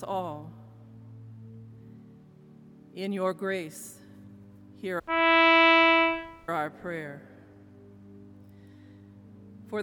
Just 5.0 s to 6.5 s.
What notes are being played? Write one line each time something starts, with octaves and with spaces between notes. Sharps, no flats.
E4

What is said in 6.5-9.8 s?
our prayer. For